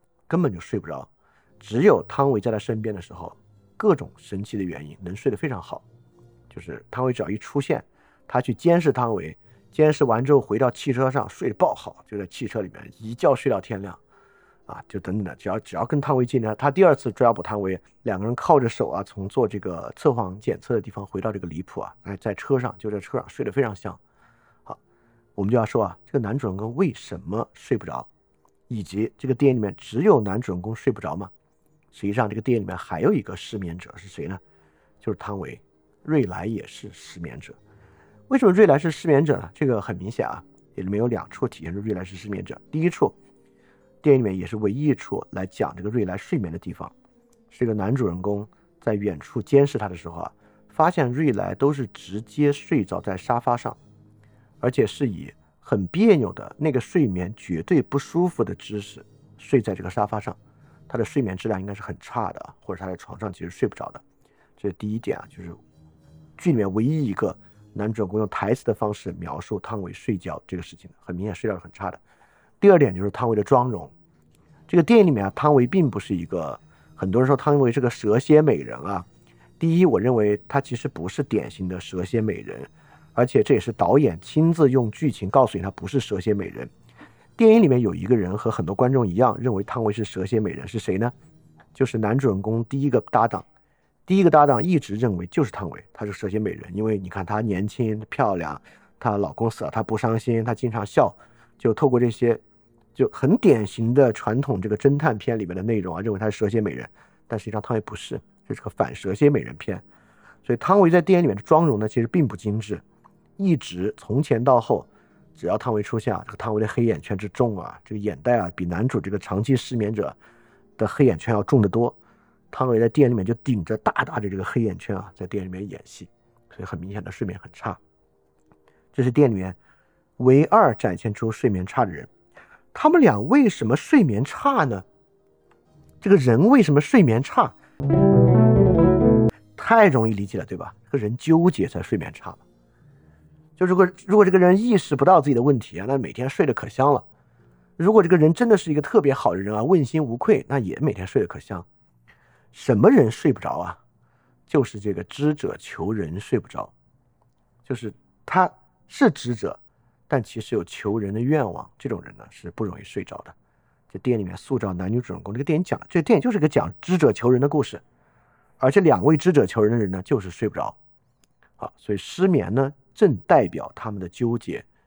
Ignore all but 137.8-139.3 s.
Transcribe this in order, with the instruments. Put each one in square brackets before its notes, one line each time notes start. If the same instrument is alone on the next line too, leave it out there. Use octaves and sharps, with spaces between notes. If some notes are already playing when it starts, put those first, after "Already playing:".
Already playing: [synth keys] C#2
[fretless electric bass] F#3 [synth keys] E4
[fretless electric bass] G3
[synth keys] B2
[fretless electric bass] F#3
[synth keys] A3
[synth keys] C#2 [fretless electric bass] G3
[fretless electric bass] F#3
E3
[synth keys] E4
[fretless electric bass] F#3
[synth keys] B2 [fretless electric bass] A3